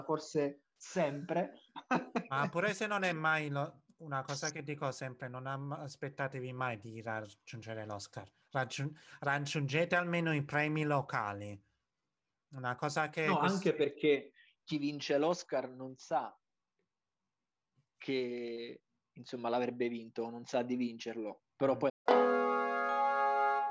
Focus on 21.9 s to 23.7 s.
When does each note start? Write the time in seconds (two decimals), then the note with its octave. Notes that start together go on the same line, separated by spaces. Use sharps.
22.08 G#3 B3 G#4 C#5 F5
22.89 G#5